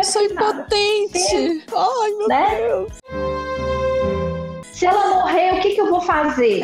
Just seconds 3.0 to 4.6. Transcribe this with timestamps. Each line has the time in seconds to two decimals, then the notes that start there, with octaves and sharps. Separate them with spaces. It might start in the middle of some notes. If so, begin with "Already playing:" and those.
3.09 D2 D3 G3 C5
3.55 D2 C3 G3
4.00 E2 E3 G3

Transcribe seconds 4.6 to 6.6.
Se ela morrer, o que, que eu vou fazer?